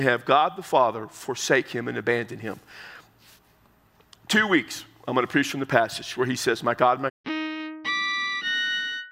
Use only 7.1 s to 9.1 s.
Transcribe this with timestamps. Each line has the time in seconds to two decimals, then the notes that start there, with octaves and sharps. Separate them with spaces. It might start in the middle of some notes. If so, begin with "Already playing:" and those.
7.25 D#4
7.85 D6 B6
8.43 F#6 A#6